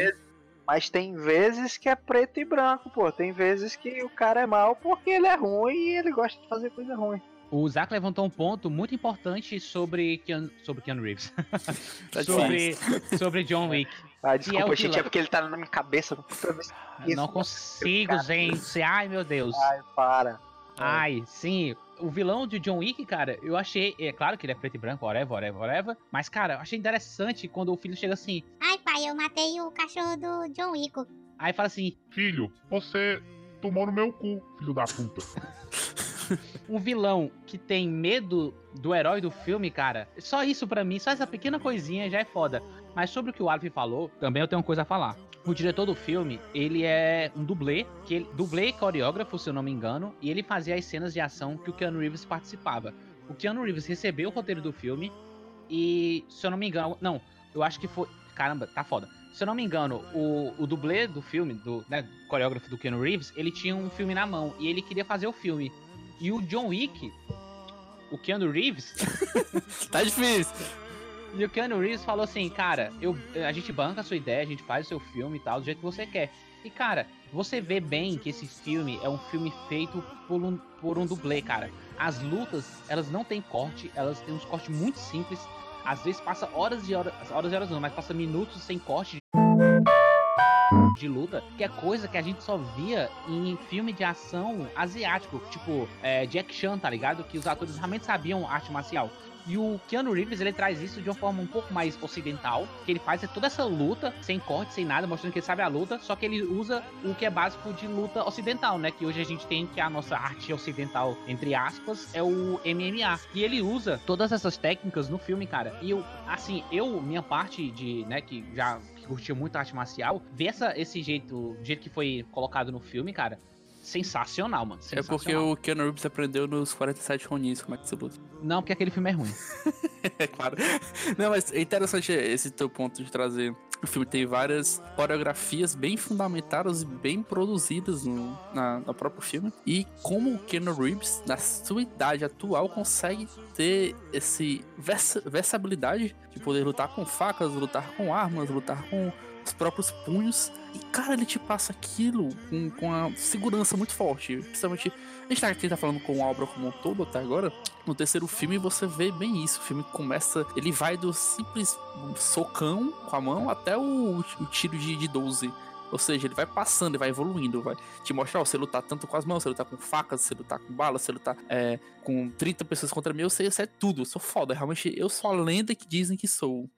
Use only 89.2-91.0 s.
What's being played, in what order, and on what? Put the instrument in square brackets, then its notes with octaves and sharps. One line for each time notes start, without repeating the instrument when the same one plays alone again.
[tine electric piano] E3 A3 [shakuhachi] A5
[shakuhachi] C5
[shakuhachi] D5 [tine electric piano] E5 C#6 D6
[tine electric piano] F#5 G6 [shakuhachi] B5
[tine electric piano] G2 G#3 A#3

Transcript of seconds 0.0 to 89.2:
hein? Mas tem vezes que é preto e branco, pô. Tem vezes que o cara é mal porque ele é ruim e ele gosta de fazer coisa ruim. O Zack levantou um ponto muito importante sobre Keanu, sobre Keanu Reeves. Tá sobre, sobre John Wick. Ah, é desculpa, o gente, é porque ele tá na minha cabeça. Não isso- consigo, gente. Ai, meu Deus. Ai, para. Ai, sim. O vilão de John Wick, cara, eu achei. É claro que ele é preto e branco, whatever, whatever, whatever. Mas, cara, eu achei interessante quando o filho chega assim. Ai, pai, eu matei o cachorro do John Wick. Aí fala assim: Filho, você tomou no meu cu, filho da puta. um vilão que tem medo do herói do filme, cara. Só isso pra mim, só essa pequena coisinha já é foda. Mas sobre o que o Alf falou, também eu tenho uma coisa a falar. O diretor do filme, ele é um dublê, que ele, dublê e coreógrafo, se eu não me engano, e ele fazia as cenas de ação que o Keanu Reeves participava. O Keanu Reeves recebeu o roteiro do filme e, se eu não me engano, não, eu acho que foi, caramba, tá foda. Se eu não me engano, o, o dublê do filme, do né, coreógrafo do Keanu Reeves, ele tinha um filme na mão e ele queria fazer o filme. E o John Wick, o Keanu Reeves, Tá difícil. e o Keanu Reeves falou assim, cara, eu, a gente banca a sua ideia, a gente faz o seu filme e tal, do jeito que você quer. E, cara, você vê bem que esse filme é um filme feito por um, por um dublê, cara. As lutas, elas não têm corte, elas têm uns cortes muito simples. Às vezes passa horas e horas, horas e horas não, mas passa minutos sem corte